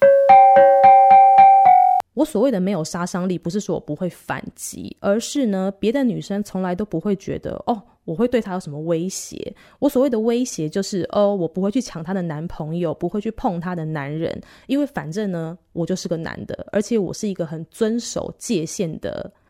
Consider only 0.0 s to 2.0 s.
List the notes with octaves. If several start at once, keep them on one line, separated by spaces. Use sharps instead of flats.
C#5
G5
C#5
G5
G5
G5
F#5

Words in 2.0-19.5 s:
我所谓的没有杀伤力，不是说我不会反击，而是呢，别的女生从来都不会觉得哦，我会对她有什么威胁。我所谓的威胁就是哦，我不会去抢她的男朋友，不会去碰她的男人，因为反正呢，我就是个男的，而且我是一个很遵守界限的。